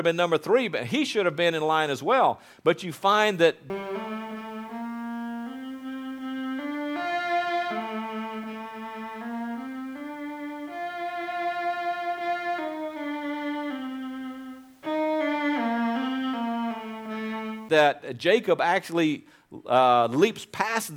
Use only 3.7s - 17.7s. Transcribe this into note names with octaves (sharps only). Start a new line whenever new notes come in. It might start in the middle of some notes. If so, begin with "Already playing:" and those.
Already playing: G3
A3
A3
A#3
C4
C4
C4
D4
F4
A3
A3
A#3
C4
D4
F4
F4
D#4
D4
C4
D#4
D4
A#3
C4
A#3
A3
A3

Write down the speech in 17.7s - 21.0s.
that Jacob actually uh, leaps past